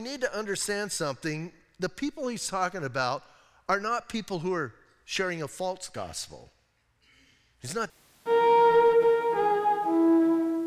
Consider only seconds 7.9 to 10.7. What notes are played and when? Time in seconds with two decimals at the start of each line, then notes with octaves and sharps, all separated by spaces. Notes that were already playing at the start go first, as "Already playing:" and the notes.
8.27 A#4
9.03 A#4
9.36 G#4
9.85 E4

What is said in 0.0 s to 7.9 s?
need to understand something. The people he's talking about are not people who are sharing a false gospel. He's not